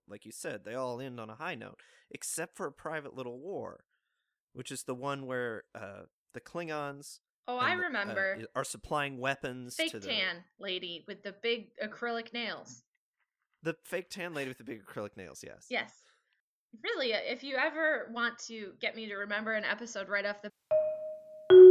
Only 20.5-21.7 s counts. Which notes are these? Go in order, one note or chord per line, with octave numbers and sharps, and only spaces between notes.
D#5
F#4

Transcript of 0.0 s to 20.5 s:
Like you said, they all end on a high note, except for a private little war, which is the one where uh, the Klingons. Oh, I uh, remember. are supplying weapons to Fake the tan lady with the big acrylic nails. the fake tan lady with the big acrylic nails. Yes. Yes. Really, if you ever want to get me to remember an episode right off the